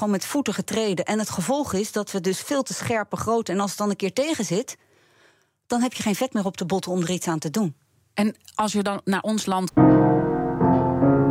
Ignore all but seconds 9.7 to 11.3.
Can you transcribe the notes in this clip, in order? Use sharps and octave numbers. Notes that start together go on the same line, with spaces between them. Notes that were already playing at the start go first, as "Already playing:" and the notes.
C2 C3 D#3 F3 D#4
F2 C3 F3
C#3 C#4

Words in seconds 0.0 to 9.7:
gewoon met voeten getreden. En het gevolg is dat we dus veel te scherp begroten. En als het dan een keer tegen zit, dan heb je geen vet meer op de botten om er iets aan te doen. En als je dan naar ons land